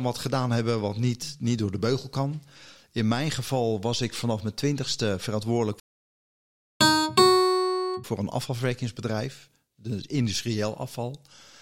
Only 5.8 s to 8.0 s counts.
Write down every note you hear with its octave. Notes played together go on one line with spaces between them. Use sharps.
D#4
F#4